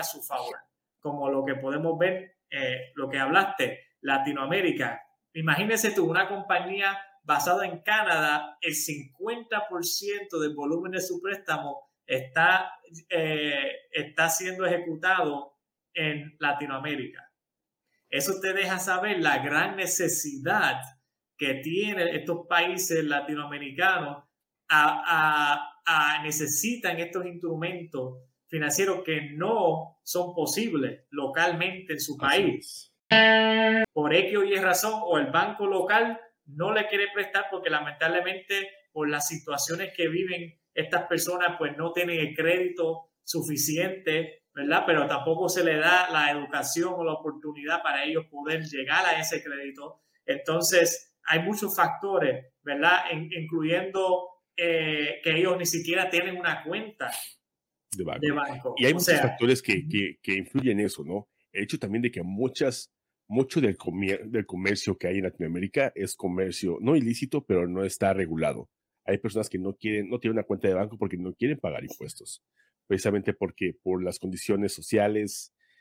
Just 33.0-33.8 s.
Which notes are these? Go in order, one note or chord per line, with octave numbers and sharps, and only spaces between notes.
A3